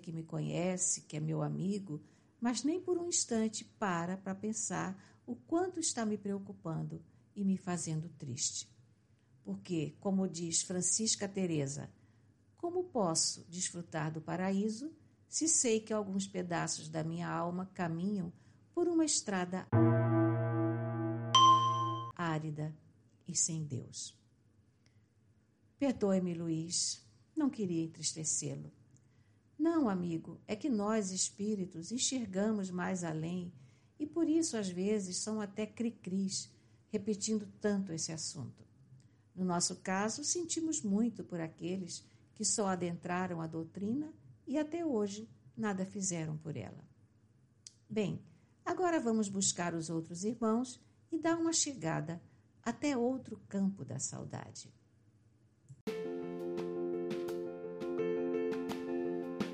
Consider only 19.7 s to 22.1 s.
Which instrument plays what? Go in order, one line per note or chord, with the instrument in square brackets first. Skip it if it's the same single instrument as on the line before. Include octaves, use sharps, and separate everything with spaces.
[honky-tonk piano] A#2 E4
[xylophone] C6